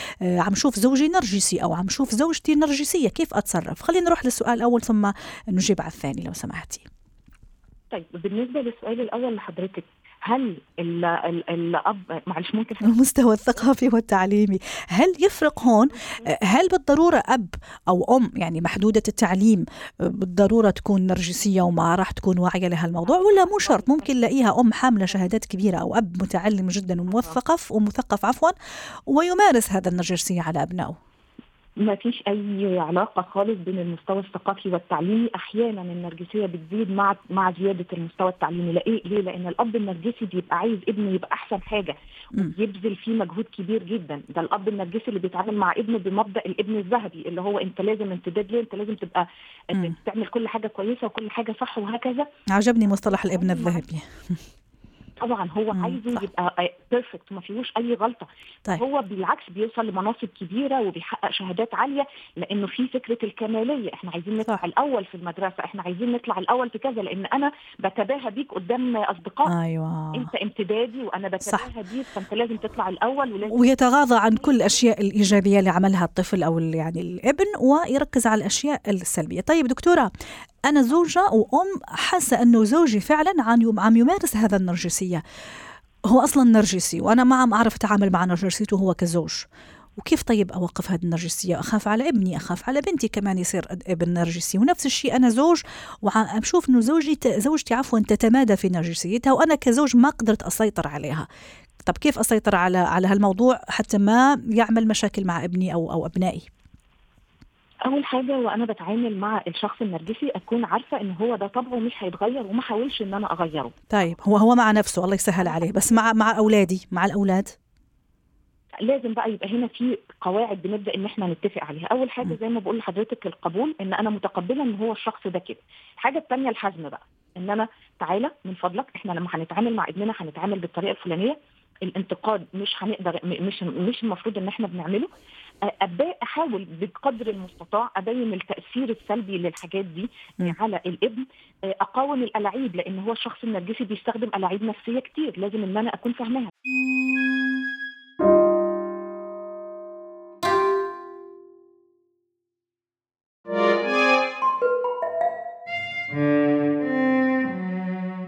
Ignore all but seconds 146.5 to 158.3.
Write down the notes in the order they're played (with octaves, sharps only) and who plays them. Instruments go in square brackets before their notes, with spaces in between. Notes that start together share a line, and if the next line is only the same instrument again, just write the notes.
[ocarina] C4 [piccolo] D#7
[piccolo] G#6
[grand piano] G3 D#4 F4
[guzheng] F4 G4
[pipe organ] F#3 G#3 F4 A#4 D5
C4 G#4 D5 G#5
[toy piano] C6
B4
B5
E5
F5
[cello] F5
D3
C4
F#3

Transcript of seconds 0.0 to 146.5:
عم شوف زوجي نرجسي أو عم شوف زوجتي نرجسية كيف أتصرف؟ خلينا نروح للسؤال الأول ثم نجيب على الثاني لو سمحتي. طيب بالنسبة للسؤال الأول لحضرتك هل ال ال الأب معلش ممكن المستوى الثقافي والتعليمي هل يفرق هون؟ هل بالضرورة أب أو أم يعني محدودة التعليم بالضرورة تكون نرجسية وما راح تكون واعية لهالموضوع ولا مو شرط؟ ممكن نلاقيها أم حاملة شهادات كبيرة أو أب متعلم جدا ومثقف ومثقف عفوا ويمارس هذا النرجسية على أبنائه. ما فيش أي علاقة خالص بين المستوى الثقافي والتعليمي. أحيانا النرجسية بتزيد مع مع زيادة المستوى التعليمي. ليه ليه؟ لأن الأب النرجسي بيبقى عايز ابنه يبقى أحسن حاجة وبيبذل فيه مجهود كبير جدا. ده الأب النرجسي اللي بيتعامل مع ابنه بمبدأ الابن الذهبي اللي هو أنت لازم امتداد ليه؟ أنت لازم تبقى. تعمل كل حاجة كويسة وكل حاجة صح وهكذا. عجبني مصطلح الابن الذهبي. طبعا هو مم، عايزه صح. يبقى perfect وما فيهوش أي غلطة طيب. هو بالعكس بيوصل لمناصب كبيرة وبيحقق شهادات عالية لأنه في فكرة الكمالية إحنا عايزين نطلع صح. الأول في المدرسة إحنا عايزين نطلع الأول في كذا لأن أنا بتباهى بيك قدام اصدقائي أيوه أنت امتدادي وأنا. بتباهى بيك فأنت لازم تطلع الأول ولازم ويتغاضى عن كل الأشياء الإيجابية اللي عملها الطفل أو يعني الابن ويركز على الأشياء السلبية طيب دكتورة أنا زوجة وأم حاسة أنه زوجي فعلا عم يم- عم يمارس هذا النرجسية. هو أصلا نرجسي وأنا ما عم أعرف أتعامل مع نرجسيته هو كزوج. وكيف طيب أوقف هذه النرجسية؟ أخاف على ابني أخاف على بنتي كمان يصير ابن نرجسي. ونفس الشيء أنا زوج وعم بشوف إنه زوجي زوجتي عفوا تتمادى في نرجسيتها وأنا كزوج ما قدرت أسيطر عليها. طب كيف أسيطر على على هالموضوع حتى ما يعمل مشاكل مع ابني أو أو أبنائي؟ أول حاجة وأنا بتعامل مع الشخص النرجسي أكون عارفة إن هو ده طبعه مش هيتغير وما حاولش إن أنا أغيره. طيب هو هو مع نفسه الله يسهل عليه. بس مع مع أولادي مع الأولاد؟ لازم بقى يبقى هنا في قواعد بنبدأ إن إحنا نتفق عليها. أول حاجة. زي ما بقول لحضرتك القبول إن أنا متقبلة إن هو الشخص ده كده. الحاجة الثانية الحزم بقى إن أنا تعالى من فضلك إحنا لما هنتعامل مع ابننا هنتعامل بالطريقة الفلانية الانتقاد مش هنقدر مش مش المفروض إن إحنا بنعمله. أحاول بقدر المستطاع أبين التأثير السلبي للحاجات دي م. على الابن أقاوم الالاعيب لأن هو الشخص النرجسي بيستخدم الاعيب نفسية كتير لازم إن أنا أكون فاهماها